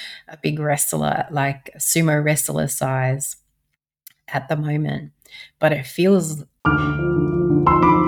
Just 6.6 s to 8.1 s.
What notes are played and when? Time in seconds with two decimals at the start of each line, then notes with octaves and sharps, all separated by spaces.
6.65 D2 D6 F6
6.82 D3
6.99 F3
7.16 D2
7.33 F3
7.50 D3
7.66 F3 C6 E6
7.82 D3 B5 D6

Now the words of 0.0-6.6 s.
a big wrestler, like a sumo wrestler size at the moment. But it feels